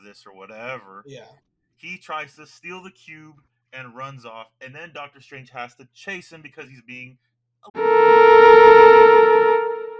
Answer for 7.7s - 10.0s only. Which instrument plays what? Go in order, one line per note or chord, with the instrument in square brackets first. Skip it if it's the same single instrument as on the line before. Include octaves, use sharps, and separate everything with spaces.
[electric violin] A4 A#4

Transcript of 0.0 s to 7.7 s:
this or whatever Yeah, he tries to steal the cube and runs off and then doctor strange has to chase him because he's being a